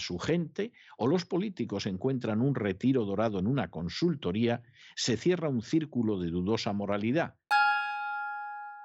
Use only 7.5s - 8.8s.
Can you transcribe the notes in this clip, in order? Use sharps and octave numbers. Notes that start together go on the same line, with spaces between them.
G#5 F6 G#6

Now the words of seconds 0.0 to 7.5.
su gente o los políticos encuentran un retiro dorado en una consultoría, se cierra un círculo de dudosa moralidad,